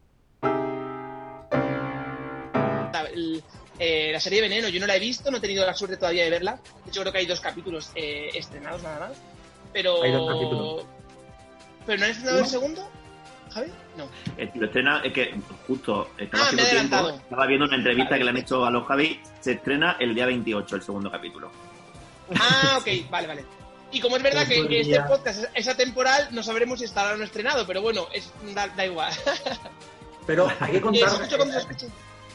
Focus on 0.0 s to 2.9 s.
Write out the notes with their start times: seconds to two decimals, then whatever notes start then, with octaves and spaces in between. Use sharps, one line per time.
0.43 C3 D#4 G4 G#4 E6
1.52 C2 C#3 C4 D5
2.54 C#2 A2 G3 G#3